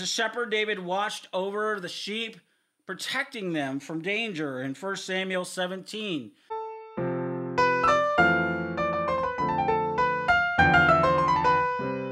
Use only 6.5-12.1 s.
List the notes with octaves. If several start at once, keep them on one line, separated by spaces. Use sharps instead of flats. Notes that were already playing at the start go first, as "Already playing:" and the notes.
Already playing: A4 A5
C3 F3 C4
B4 B5
E6
D5 D6
F2 E3 A3 C4 F5 F6
D5 D6
D5 D6
C5 C6
C6
B4 B5
F2 D3 A3 C4 B5
A5
G5
A4 A5
B4 B5
F5 F6
E2 D3 F3 G5 G6
F5 F6
E5 E6
C5 C6
C6
B5
A5
B4 B5
C3 G3 C4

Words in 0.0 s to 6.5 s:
a shepherd, David watched over the sheep, protecting them from danger in 1 Samuel 17,